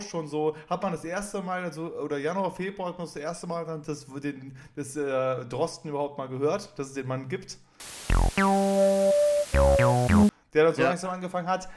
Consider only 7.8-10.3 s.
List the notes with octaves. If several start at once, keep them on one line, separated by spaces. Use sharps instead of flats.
F1
G3
D5
C#2 C#5
B2
F2 G#3